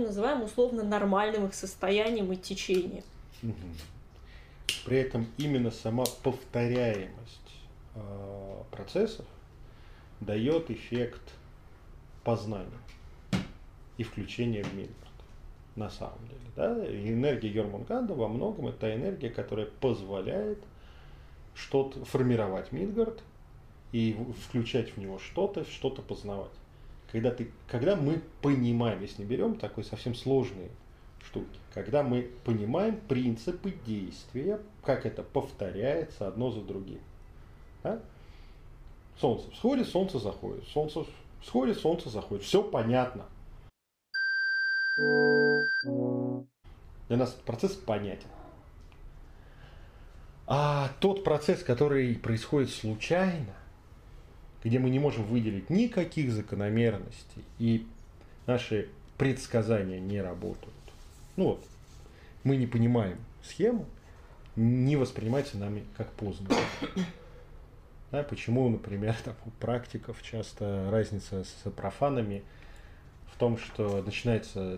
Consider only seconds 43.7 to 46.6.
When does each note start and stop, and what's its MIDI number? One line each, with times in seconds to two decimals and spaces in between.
44.14 45.80 91
44.98 45.60 50
44.98 45.60 59
44.98 45.60 69
45.85 46.37 47
45.85 46.37 61